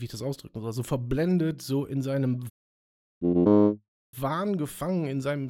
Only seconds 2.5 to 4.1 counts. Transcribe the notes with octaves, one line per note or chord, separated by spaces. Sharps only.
F2
F2
G#2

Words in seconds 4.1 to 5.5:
Wahn gefangen, in seinem